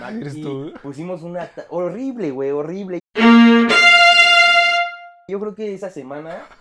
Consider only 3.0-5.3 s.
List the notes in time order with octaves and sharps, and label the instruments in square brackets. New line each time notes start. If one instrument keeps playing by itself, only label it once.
[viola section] A#3
F5